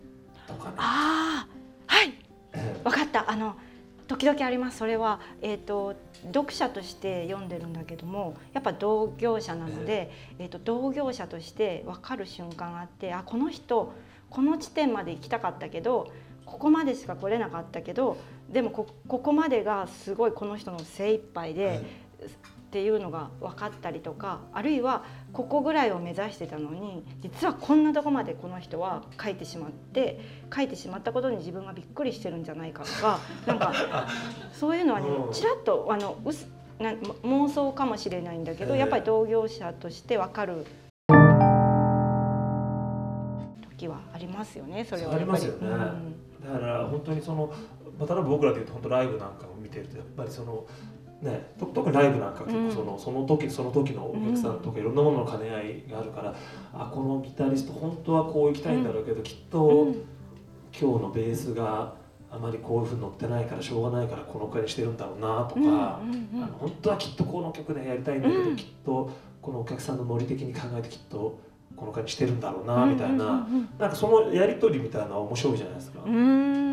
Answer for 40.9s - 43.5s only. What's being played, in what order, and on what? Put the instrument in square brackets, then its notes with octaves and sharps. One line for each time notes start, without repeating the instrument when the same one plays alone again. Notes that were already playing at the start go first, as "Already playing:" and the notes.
[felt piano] E1 D3 A5 [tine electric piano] D#3 D6 A6
[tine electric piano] G5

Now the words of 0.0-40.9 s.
とかね。ああはい、えー、分かった。あの時々あります。それは、えーと、読者として読んでるんだけどもやっぱ同業者なので、えー、えーと同業者として分かる瞬間があってあこの人この地点まで行きたかったけどここまでしか来れなかったけどでもここまでがすごいこの人の精一杯で、はい、っていうのが分かったりとかあるいはここぐらいを目指してたのに実はこんなとこまでこの人は書いてしまって書いてしまったことに自分がびっくりしてるんじゃないかとか なんかそういうのはねちらっとあのうすな妄想かもしれないんだけど、やっぱり同業者として分かる